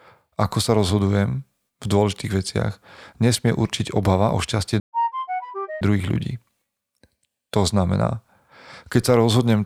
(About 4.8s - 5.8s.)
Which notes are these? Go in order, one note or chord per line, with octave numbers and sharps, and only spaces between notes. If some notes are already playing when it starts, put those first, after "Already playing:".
A#5
C6
F#5
B5
G4
D#5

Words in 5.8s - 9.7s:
druhých ľudí. To znamená, keď sa rozhodnem